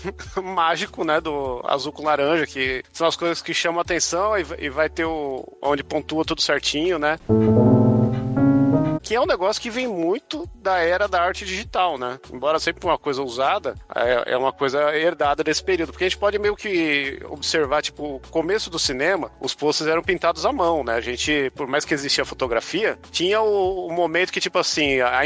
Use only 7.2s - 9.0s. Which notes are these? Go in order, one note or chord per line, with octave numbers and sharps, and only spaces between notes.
A2 A3
A2 A3
B2 B3
C3 C4
C#3 C#4
D#3 D#4